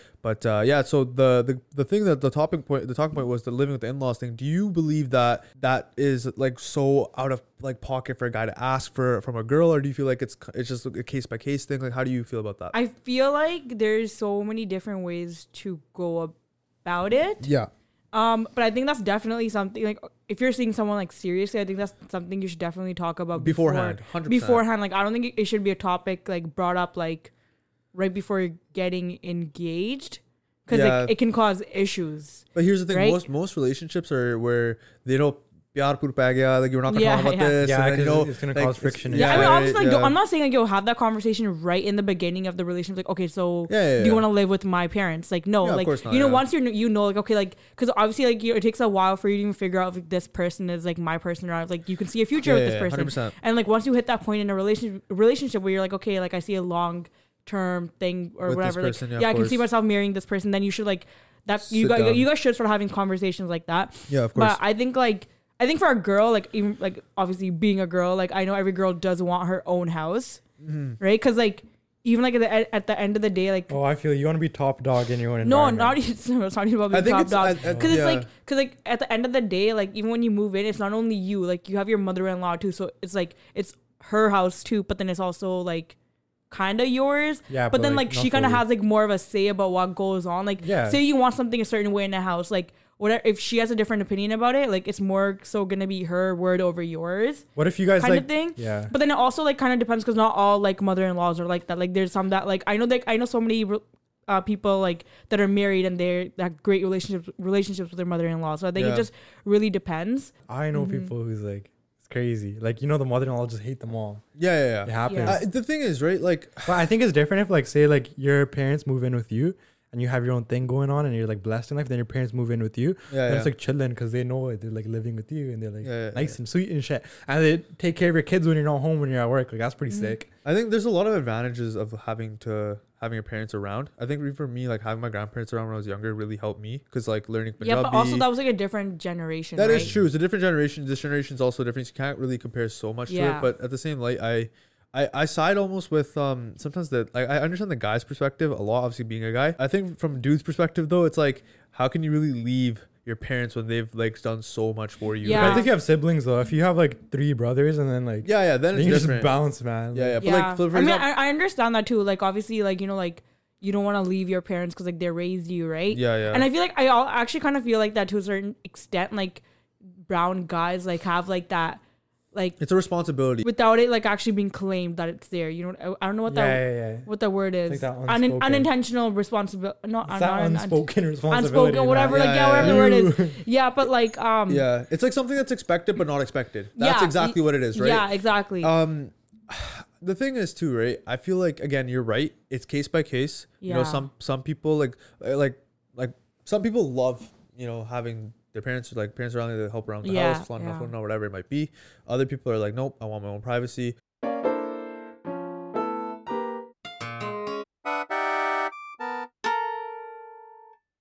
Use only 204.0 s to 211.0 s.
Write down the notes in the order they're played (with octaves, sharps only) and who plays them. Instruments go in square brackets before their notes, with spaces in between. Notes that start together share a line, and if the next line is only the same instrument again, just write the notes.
[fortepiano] A#3 C#4 C#5 D5 F5
A#3 D4 E4 A4 C5
F3 C#4 F4
A3 B3 E4 A4
A#3 G4 B4 A#5
[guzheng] F5
A#2
G#3
C#4
[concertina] D4 B4 E5 F#5 D#6
D#4 G4 D5 E5 F#5
D6
B3 A#4 A5
[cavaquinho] A4 A#4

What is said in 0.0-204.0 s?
But uh, yeah, so the, the the thing that the topic point the talking point was the living with the in-laws thing. Do you believe that that is like so out of like pocket for a guy to ask for from a girl, or do you feel like it's it's just a case by case thing? Like how do you feel about that? I feel like there's so many different ways to go about it. yeah. Um, but I think that's definitely something like if you're seeing someone like seriously, I think that's something you should definitely talk about before- Beforehand, 100%. Beforehand, like I don't think it should be a topic like brought up like right before you're getting engaged because Yeah. like, it can cause issues. But here's the thing: Right? most most relationships are where they don't. Pyar pur gaya, like you're not gonna Yeah, talk about yeah. this. Yeah, and then, you 'cause know, it's gonna like, cause friction and Yeah, I mean, Yeah, obviously, like, yo, yeah. I'm not saying like yo have that conversation right in the beginning of the relationship. Like, okay, so Yeah, yeah, do you want to live with my parents? Like, no, Yeah, of like course not, you know, yeah. once you're you know, like okay, like because obviously, like you, it takes a while for you to even figure out if like, this person is like my person or like you can see a future with this person. 100%. And like once you hit that point in a relationship relationship where you're like, okay, like I see a long term thing or With this whatever. Like, person, yeah, yeah, I can see myself marrying this person. Then you should like that you guys down. you guys should start having conversations like that. Yeah, of course. But I think like I think for a girl, like even like obviously being a girl, like I know every girl does want her own house, Mm-hmm. right? Because like even like at the, at the end of the day, like Oh, I feel you want to be top dog in your own no, not it's not even about being top dog. Because it's like because like at the end of the day, like even when you move in, it's not only you. Like you have your mother-in-law too, so it's like it's her house too. But then it's also like kind of yours. Yeah, but, but, then like, like, she kind of has like more of a say about what goes on. Like Yeah. say you want something a certain way in the house, like whatever. If she has a different opinion about it, like it's more so gonna be her word over yours What if you guys kind like? of thing. Yeah. But then it also like kind of depends because not all like mother-in-laws are like that. Like there's some that like I know like I know so many uh, people like that are married and they're that have great relationships relationships with their mother-in-law. So I think Yeah. it just really depends. I know Mm-hmm. people who's like it's crazy. Like you know, the mother-in-law just hate them all. yeah, yeah, It happens. Yeah. Uh, the thing is, right? Like, But I think it's different if like say like your parents move in with you and you have your own thing going on and you're like blessed in life. Then your parents move in with you. yeah, and yeah. it's like chilling because they know it. They're like living with you and they're like Yeah, yeah, nice yeah. and sweet and shit. And they take care of your kids when you're not home when you're at work. Like that's pretty Mhm. sick. I think there's a lot of advantages of having to having your parents around. I think for me, like having my grandparents around when I was younger really helped me because like learning Punjabi. Yeah, but also that was like a different generation. That is right? true. It's a different generation. This generation is also different. So you can't really compare so much to it. But at the same light, I, I, I side almost with um sometimes that like I understand the guy's perspective a lot. Obviously, being a guy, I think from dude's perspective though, it's like how can you really leave your parents when they've like done so much for you? Yeah. I think you have siblings though. If you have like three brothers and then like yeah, yeah. Then then it's you just different. bounce, man. Yeah, yeah. But yeah, like for, for I mean, example, I, I understand that too. Like, obviously, like you know, like you don't want to leave your parents because like they raised you, right? yeah, yeah. And I feel like I al- actually kind of feel like that to a certain extent. Like brown guys like have like that, like it's a responsibility. without it like actually being claimed that it's there. You know, I, don't know what yeah, that yeah, yeah. what the word is. Like that Un- unintentional responsibility. Not, It's not that un- unspoken responsibility. unspoken, whatever. Like Yeah, whatever the word is. Yeah, but like um. yeah, it's like something that's expected but not expected. That's exactly what it is, right? Yeah, exactly. Um, the thing is too, right? I feel like again, you're right. It's case by case. You know, some some people like like like some people love you know having their parents like parents around them to help around the Yeah, house, fun, yeah. whatever it might be. Other people are like, nope, I want my own privacy.